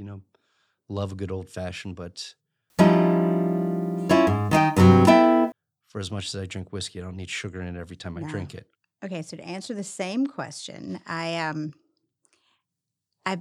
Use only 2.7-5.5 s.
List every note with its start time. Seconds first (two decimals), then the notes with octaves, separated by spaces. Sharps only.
2.79 F3 G3 C#4 D#4 E4
4.09 C#4 E4 F4 C#5
4.27 G#2
4.51 D#3 D#4 F5 G5
4.76 G2 C3 D#3 F#3 C4
5.07 B3 E4 A4 E5 G5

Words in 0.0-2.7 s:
know, love a good old fashioned, but